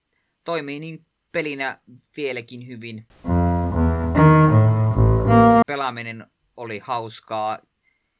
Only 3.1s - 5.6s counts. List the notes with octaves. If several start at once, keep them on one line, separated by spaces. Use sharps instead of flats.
F2
E2
D#3
A2
A1
A#3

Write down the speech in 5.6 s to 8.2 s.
Pelaaminen oli hauskaa.